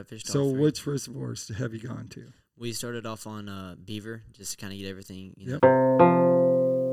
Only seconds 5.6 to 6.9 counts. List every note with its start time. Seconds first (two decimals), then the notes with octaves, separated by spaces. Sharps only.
5.63 C3
5.99 F3